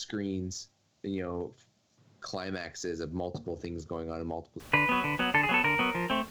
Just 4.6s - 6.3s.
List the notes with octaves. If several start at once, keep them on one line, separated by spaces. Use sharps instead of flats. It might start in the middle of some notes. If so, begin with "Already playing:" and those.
D3 B4
F#3 B3
D3
F#3 B3
D3 A4
G#4
F#3 B3 A4
D3 A#4
F#3 B3
F3
A3 C4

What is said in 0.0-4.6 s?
screens, you know, climaxes of multiple things going on in multiple